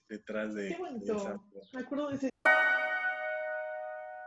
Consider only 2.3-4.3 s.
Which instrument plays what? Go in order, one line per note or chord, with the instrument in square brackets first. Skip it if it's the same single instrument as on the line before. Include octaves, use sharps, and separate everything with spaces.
[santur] D#5 F#5 A#5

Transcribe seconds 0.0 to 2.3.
detrás de, Qué de bonito. esa. Me acuerdo de ese